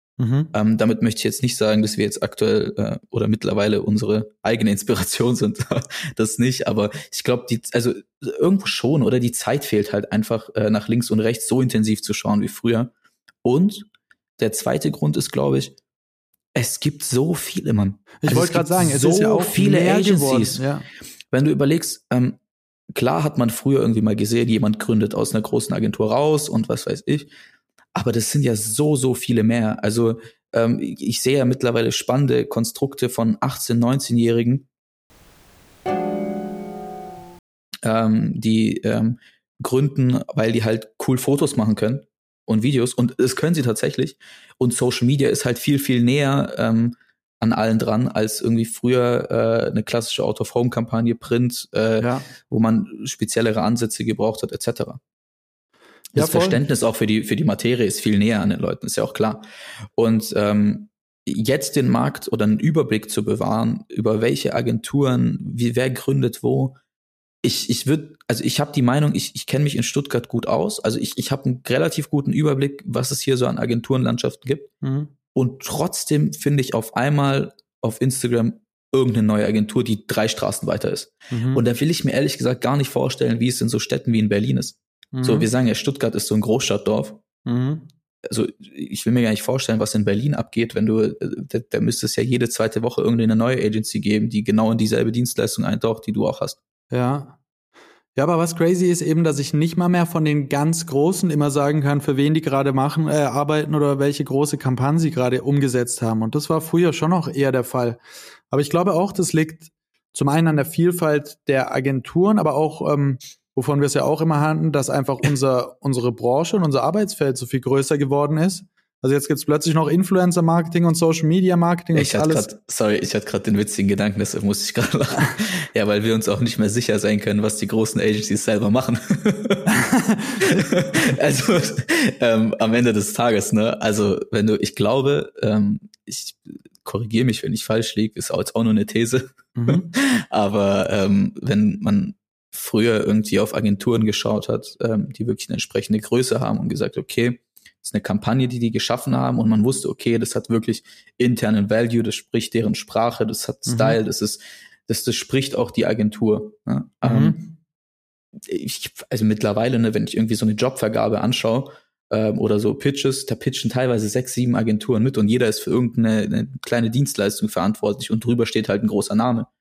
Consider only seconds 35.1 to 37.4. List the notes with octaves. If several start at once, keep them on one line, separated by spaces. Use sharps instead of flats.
F3 G3 G#3 D4 F#4 D5 F#5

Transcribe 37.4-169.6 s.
ähm, die ähm, gründen, weil die halt cool Fotos machen können und Videos. Und das können sie tatsächlich. Und Social Media ist halt viel, viel näher ähm, an allen dran, als irgendwie früher äh, eine klassische Out-of-Home-Kampagne, Print, äh, ja. wo man speziellere Ansätze gebraucht hat, etc. Das ja, Verständnis auch für die, für die Materie ist viel näher an den Leuten, ist ja auch klar. Und ähm, jetzt den Markt oder einen Überblick zu bewahren, über welche Agenturen, wie wer gründet wo, ich, ich würde, also ich habe die Meinung, ich, ich kenne mich in Stuttgart gut aus. Also ich, ich habe einen relativ guten Überblick, was es hier so an Agenturenlandschaften gibt. Mhm. Und trotzdem finde ich auf einmal auf Instagram irgendeine neue Agentur, die drei Straßen weiter ist. Mhm. Und da will ich mir ehrlich gesagt gar nicht vorstellen, wie es in so Städten wie in Berlin ist. Mhm. So, wir sagen ja, Stuttgart ist so ein Großstadtdorf. Mhm. Also ich will mir gar nicht vorstellen, was in Berlin abgeht, wenn du, äh, da, da müsste es ja jede zweite Woche irgendeine neue Agency geben, die genau in dieselbe Dienstleistung eintaucht, die du auch hast. Ja. Ja, aber was crazy ist eben, dass ich nicht mal mehr von den ganz Großen immer sagen kann, für wen die gerade machen, äh, arbeiten oder welche große Kampagne sie gerade umgesetzt haben. Und das war früher schon noch eher der Fall. Aber ich glaube auch, das liegt zum einen an der Vielfalt der Agenturen, aber auch, ähm, wovon wir es ja auch immer hatten, dass einfach unser, unsere Branche und unser Arbeitsfeld so viel größer geworden ist. Also jetzt gibt's plötzlich noch Influencer-Marketing und Social-Media-Marketing und alles. Grad, sorry, ich hatte gerade den witzigen Gedanken, deshalb musste ich gerade lachen. ja, weil wir uns auch nicht mehr sicher sein können, was die großen Agencies selber machen. also ähm, am Ende des Tages, ne? Also wenn du, ich glaube, ähm, ich korrigiere mich, wenn ich falsch liege, ist auch jetzt auch nur eine These. Mhm. Aber ähm, wenn man früher irgendwie auf Agenturen geschaut hat, ähm, die wirklich eine entsprechende Größe haben und gesagt, okay, das ist eine Kampagne, die die geschaffen haben und man wusste, okay, das hat wirklich internen Value, das spricht deren Sprache, das hat mhm. Style, das ist, das, das spricht auch die Agentur. Ne? Mhm. Ähm, ich, also mittlerweile, ne, wenn ich irgendwie so eine Jobvergabe anschaue ähm, oder so Pitches, da pitchen teilweise sechs, sieben Agenturen mit und jeder ist für irgendeine kleine Dienstleistung verantwortlich und drüber steht halt ein großer Name.